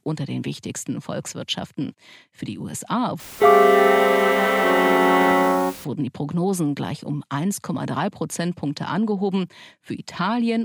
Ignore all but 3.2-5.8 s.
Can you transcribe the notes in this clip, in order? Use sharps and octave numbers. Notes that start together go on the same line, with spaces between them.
G3 A3 C4 G4 G#4 F5 D6
F#3 C#4 F#4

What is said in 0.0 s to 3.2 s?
unter den wichtigsten Volkswirtschaften. Für die USA